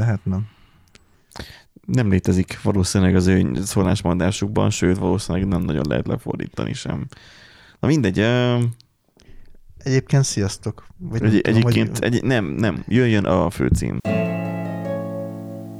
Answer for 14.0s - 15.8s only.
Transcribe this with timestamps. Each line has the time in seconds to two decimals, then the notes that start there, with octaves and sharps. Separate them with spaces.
14.05 A2 F3 A3 C#4 E5
14.26 E5
14.45 E5
14.65 D#5
14.85 C#5